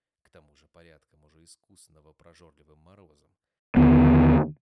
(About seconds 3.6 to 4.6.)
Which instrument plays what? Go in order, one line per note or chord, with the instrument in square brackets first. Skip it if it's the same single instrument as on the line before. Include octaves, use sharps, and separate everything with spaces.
[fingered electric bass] D#2 D3 B3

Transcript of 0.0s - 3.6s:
к тому же порядком уже искусного прожорливым морозом,